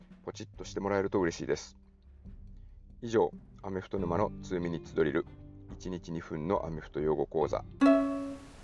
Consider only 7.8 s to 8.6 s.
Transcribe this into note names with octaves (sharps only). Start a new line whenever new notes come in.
C#4 E5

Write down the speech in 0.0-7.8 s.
ポチッとしてもらえると嬉しいです。以上、アメフト沼の2ミニッツドリル、1日2分のアメフト用語講座